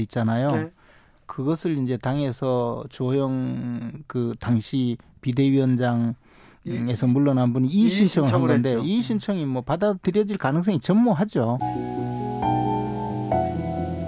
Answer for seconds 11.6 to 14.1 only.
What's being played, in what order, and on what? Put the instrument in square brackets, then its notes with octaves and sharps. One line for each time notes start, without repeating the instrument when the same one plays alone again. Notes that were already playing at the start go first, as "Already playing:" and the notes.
Already playing: [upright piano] B1 F#5 G#5
B2
B2
G#3
B1 G5 A5
G#3
G#3
B1
F2 E5 F#5
E3
F2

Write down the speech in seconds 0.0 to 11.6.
있잖아요. 네. 그것을 이제 당에서 조영 그 당시 비대위원장 에서 물러난 분이 이의 신청을 한 건데 이의 신청이 뭐 받아들여질 가능성이 전무하죠.